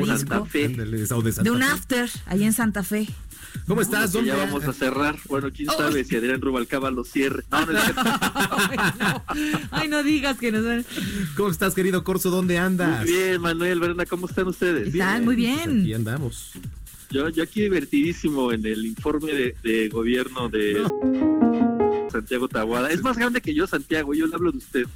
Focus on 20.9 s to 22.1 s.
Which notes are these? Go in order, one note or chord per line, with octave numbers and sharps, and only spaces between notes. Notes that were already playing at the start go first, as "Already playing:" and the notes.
Already playing: G#4
C4
D#4
A#3
A#3
G#4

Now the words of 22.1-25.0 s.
Santiago Tabuada. Es más grande que yo, Santiago. Yo le hablo de usted.